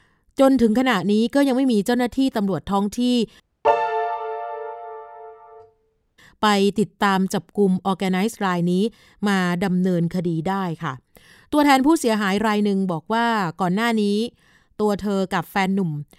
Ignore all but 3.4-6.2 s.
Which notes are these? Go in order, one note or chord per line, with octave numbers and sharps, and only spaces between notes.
A4 A#4 D5 F5 A5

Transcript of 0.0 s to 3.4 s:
จนถึงขณะนี้ก็ยังไม่มีเจ้าหน้าที่ตำรวจท้องที่